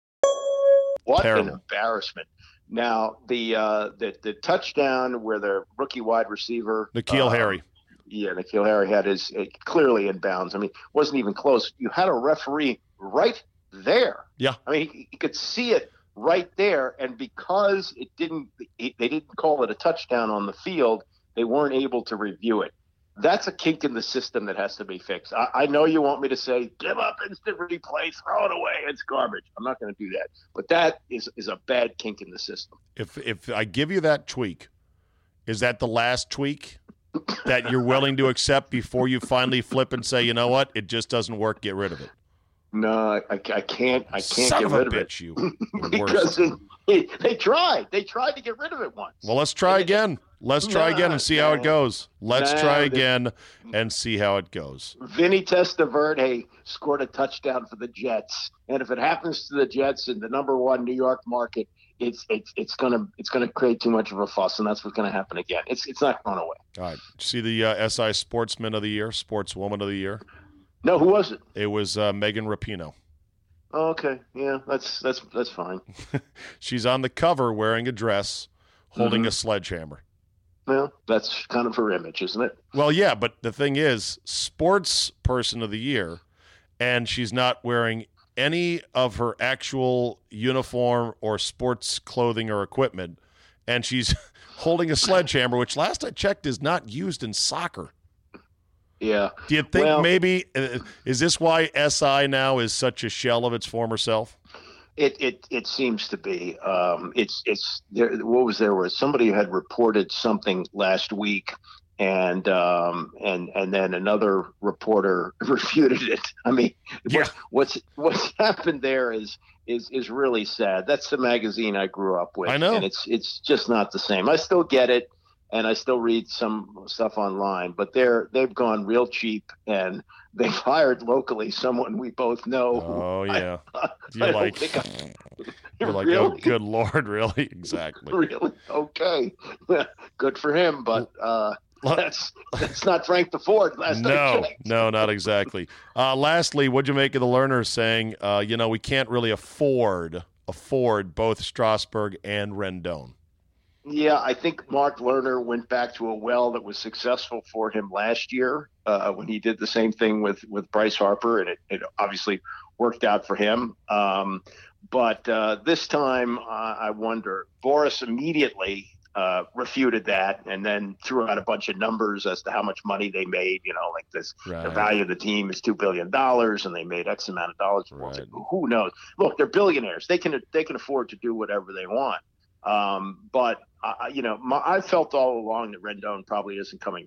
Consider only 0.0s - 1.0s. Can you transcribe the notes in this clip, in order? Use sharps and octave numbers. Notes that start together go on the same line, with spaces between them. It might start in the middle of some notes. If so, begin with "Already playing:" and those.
C#5